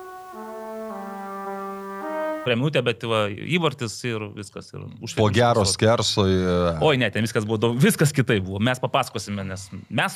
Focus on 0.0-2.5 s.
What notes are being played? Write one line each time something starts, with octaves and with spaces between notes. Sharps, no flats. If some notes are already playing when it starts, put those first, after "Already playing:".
Already playing: F#4
A3
G3
G3
D#4